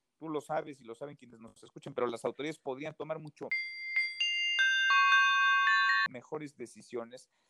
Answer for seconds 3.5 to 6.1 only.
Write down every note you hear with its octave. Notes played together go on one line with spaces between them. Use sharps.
C7
C7
F7
G6
C#6
G6
A6
A#6